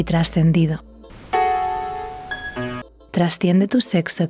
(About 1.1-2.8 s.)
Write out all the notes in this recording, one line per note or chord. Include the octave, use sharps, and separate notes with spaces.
F#4 G#4 A4
G#6
B2